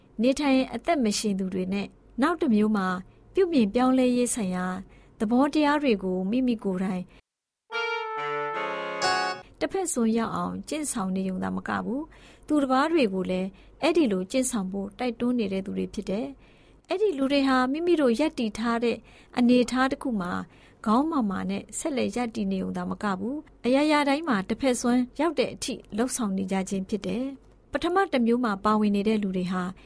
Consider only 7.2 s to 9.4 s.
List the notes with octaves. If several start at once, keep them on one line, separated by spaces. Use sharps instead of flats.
A4 A#4
D3
F3 G#3 C#4
F#4 C#5 G#5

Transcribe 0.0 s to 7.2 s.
နေထိုင်အသက်မရှင်သူတွေနဲ့နောက်တစ်မျိုးမှာပြုပြင်ပြောင်းလဲရေးဆိုင်ရာသဘောတရားတွေကိုမိမိကိုယ်တိုင်